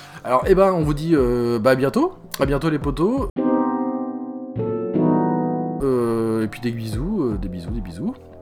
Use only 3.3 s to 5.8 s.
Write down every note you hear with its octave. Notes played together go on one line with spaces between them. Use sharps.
B3 C4 D#4 G4 C5
A#2 F#3 A4
E3 G3 B3 D#4 E4 F#4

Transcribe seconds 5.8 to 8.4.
euh, et puis des bisous, euh, des bisous, des bisous.